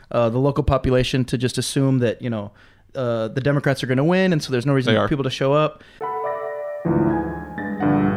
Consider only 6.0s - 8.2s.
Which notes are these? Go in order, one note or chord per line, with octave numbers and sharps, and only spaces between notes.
A4 F#5 B5
D5 E5 D6 A6 A#6
D2 G#2 E3 F3
G#5 G#6
G2 G#3 A6 A#6
A#1 G2 D3 F#5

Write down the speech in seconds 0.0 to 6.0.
uh, the local population to just assume that you know uh, the Democrats are going to win, and so there's no reason for people to show up.